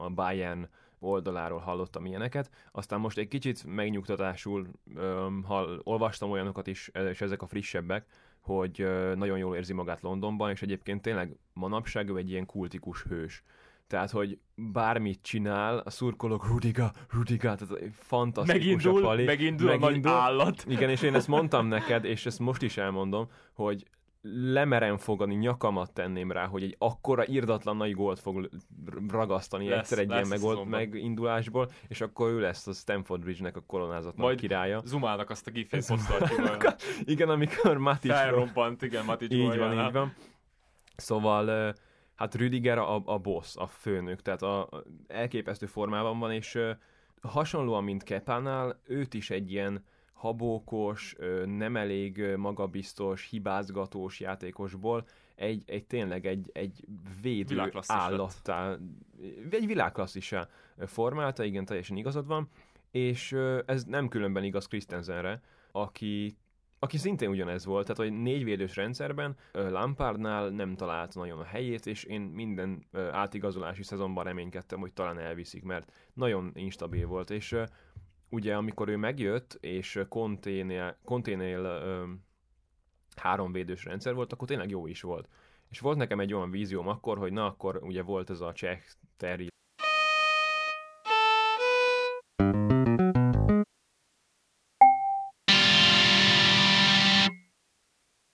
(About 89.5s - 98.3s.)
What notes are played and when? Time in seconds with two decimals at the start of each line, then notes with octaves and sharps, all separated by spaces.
89.81 D#5
91.06 A4
91.58 B4
92.40 G2
92.54 G#2
92.70 C3
92.86 A#2
92.99 F#3
93.15 B2
93.33 G#1
93.49 G#3
94.81 G5
95.49 G3 F4